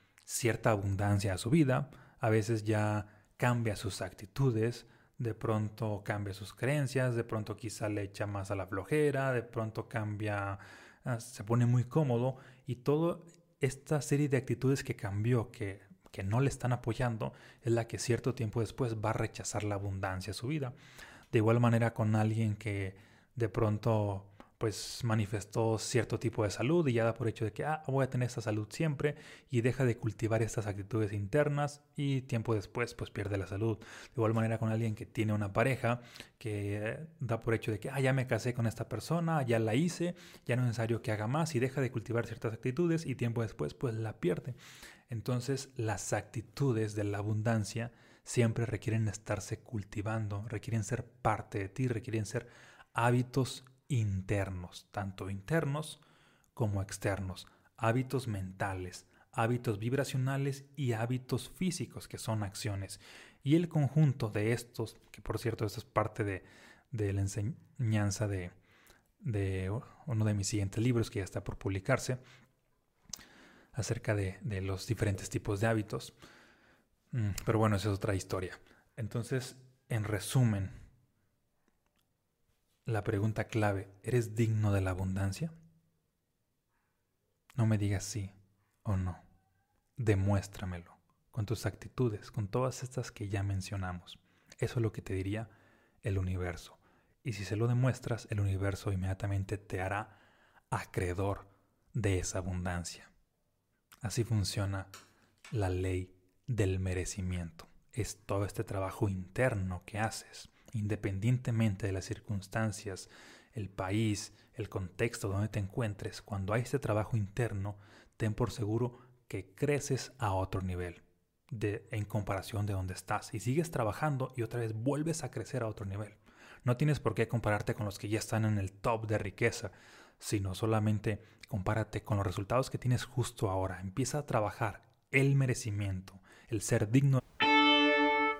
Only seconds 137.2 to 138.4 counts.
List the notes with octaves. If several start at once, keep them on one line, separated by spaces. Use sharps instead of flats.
D4 A4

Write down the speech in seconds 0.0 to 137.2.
cierta abundancia a su vida, a veces ya cambia sus actitudes, de pronto cambia sus creencias, de pronto quizá le echa más a la flojera, de pronto cambia, ah, se pone muy cómodo y toda esta serie de actitudes que cambió, que, que no le están apoyando, es la que cierto tiempo después va a rechazar la abundancia a su vida. De igual manera con alguien que de pronto pues manifestó cierto tipo de salud y ya da por hecho de que ah, voy a tener esta salud siempre y deja de cultivar estas actitudes internas y tiempo después pues pierde la salud. De igual manera con alguien que tiene una pareja que da por hecho de que ah, ya me casé con esta persona, ya la hice, ya no es necesario que haga más y deja de cultivar ciertas actitudes y tiempo después pues la pierde. Entonces las actitudes de la abundancia siempre requieren estarse cultivando, requieren ser parte de ti, requieren ser hábitos internos, tanto internos como externos, hábitos mentales, hábitos vibracionales y hábitos físicos, que son acciones. Y el conjunto de estos, que por cierto, esto es parte de, la enseñanza de, de, uno de mis siguientes libros que ya está por publicarse, acerca de, de los diferentes tipos de hábitos. Mm, pero bueno, esa es otra historia. Entonces, en resumen, la pregunta clave, ¿eres digno de la abundancia? No me digas sí o no. Demuéstramelo con tus actitudes, con todas estas que ya mencionamos. Eso es lo que te diría el universo. Y si se lo demuestras, el universo inmediatamente te hará acreedor de esa abundancia. Así funciona la ley del merecimiento. Es todo este trabajo interno que haces, independientemente de las circunstancias, el país, el contexto donde te encuentres. Cuando hay este trabajo interno, ten por seguro que creces a otro nivel de, en comparación de donde estás y sigues trabajando y otra vez vuelves a crecer a otro nivel. No tienes por qué compararte con los que ya están en el top de riqueza, sino solamente compárate con los resultados que tienes justo ahora. Empieza a trabajar el merecimiento, el ser digno